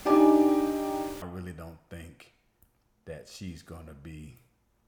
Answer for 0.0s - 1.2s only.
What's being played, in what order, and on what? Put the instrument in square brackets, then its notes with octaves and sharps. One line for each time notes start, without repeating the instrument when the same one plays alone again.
[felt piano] D4 D#4 G4 D5 G#5 D6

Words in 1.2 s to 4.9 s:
really don't think that she's going to be